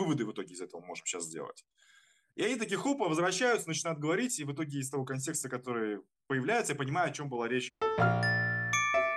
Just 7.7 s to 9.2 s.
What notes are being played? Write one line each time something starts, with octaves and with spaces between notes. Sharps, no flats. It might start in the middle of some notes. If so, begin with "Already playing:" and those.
A4
A#1 F5 F6
A6
D6 C#7 D7
E5